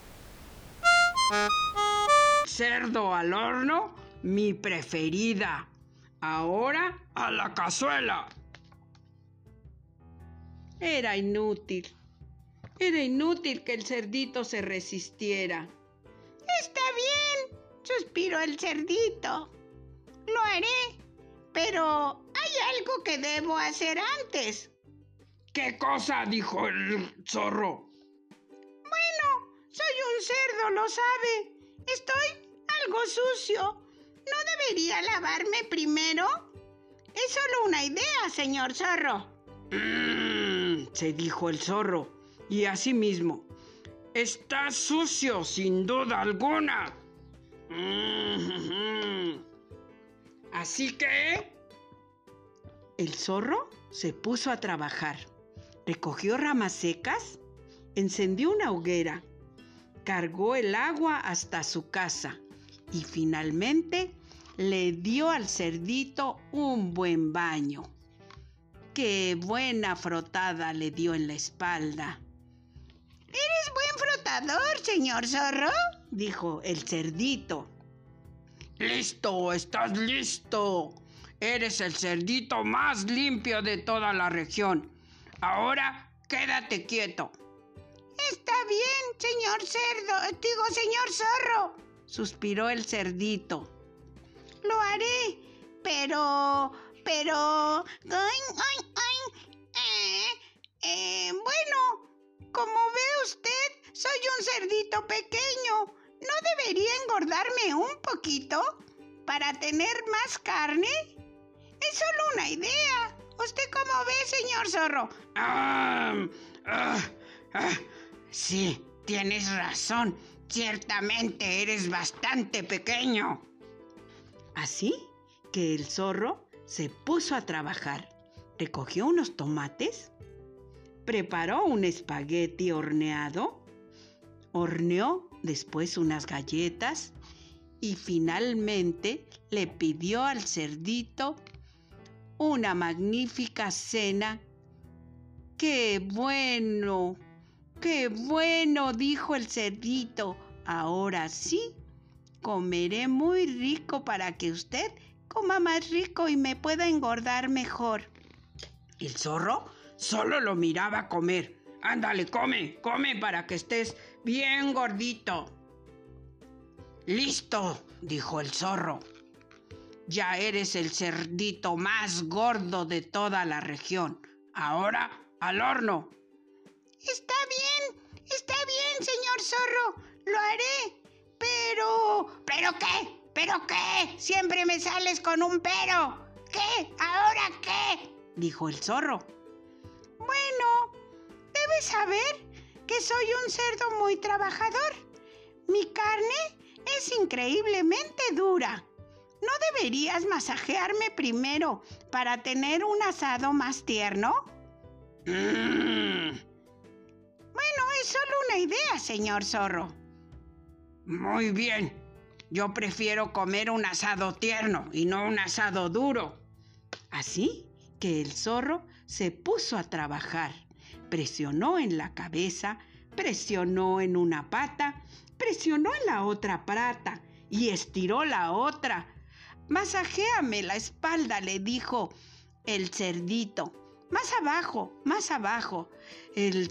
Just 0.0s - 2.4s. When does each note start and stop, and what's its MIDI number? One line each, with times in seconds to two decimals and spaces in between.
0.85 1.07 77
1.16 1.27 84
1.31 1.46 56
1.49 1.68 87
1.76 2.08 68
2.08 2.42 74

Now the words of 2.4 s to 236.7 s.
cerdo al horno mi preferida. Ahora a la cazuela. Era inútil. Era inútil que el cerdito se resistiera. Está bien, suspiró el cerdito. Lo haré, pero hay algo que debo hacer antes. ¿Qué cosa? dijo el zorro. Bueno, soy un cerdo, lo sabe. Estoy algo sucio. ¿No debería lavarme primero? Es solo una idea, señor zorro. Mm, se dijo el zorro, y así mismo. Está sucio, sin duda alguna. Mm, así que... El zorro se puso a trabajar. Recogió ramas secas, encendió una hoguera, cargó el agua hasta su casa y finalmente le dio al cerdito un buen baño. Qué buena frotada le dio en la espalda. ¿Eres buen frotador, señor zorro? dijo el cerdito. Listo, estás listo. Eres el cerdito más limpio de toda la región. Ahora quédate quieto. Está bien, señor cerdo. Digo, señor zorro suspiró el cerdito. Lo haré, pero, pero... ¡Ay, ay, ay! Eh, eh, bueno, como ve usted, soy un cerdito pequeño. ¿No debería engordarme un poquito para tener más carne? Es solo una idea. ¿Usted cómo ve, señor zorro? Ah, ah, ah, sí, tienes razón. Ciertamente eres bastante pequeño. Así que el zorro se puso a trabajar. Recogió unos tomates, preparó un espagueti horneado, horneó después unas galletas y finalmente le pidió al cerdito una magnífica cena. ¡Qué bueno! ¡Qué bueno! dijo el cerdito. Ahora sí, comeré muy rico para que usted coma más rico y me pueda engordar mejor. El zorro solo lo miraba comer. Ándale, come, come para que estés bien gordito. Listo, dijo el zorro. Ya eres el cerdito más gordo de toda la región. Ahora al horno. Bien, señor zorro, lo haré. Pero... ¿Pero qué? ¿Pero qué? Siempre me sales con un pero. ¿Qué? ¿Ahora qué? dijo el zorro. Bueno, debes saber que soy un cerdo muy trabajador. Mi carne es increíblemente dura. ¿No deberías masajearme primero para tener un asado más tierno? Mm. Bueno, es solo una idea, señor zorro. Muy bien. Yo prefiero comer un asado tierno y no un asado duro. Así que el zorro se puso a trabajar. Presionó en la cabeza, presionó en una pata, presionó en la otra pata y estiró la otra. Masajéame la espalda, le dijo el cerdito. Más abajo, más abajo. El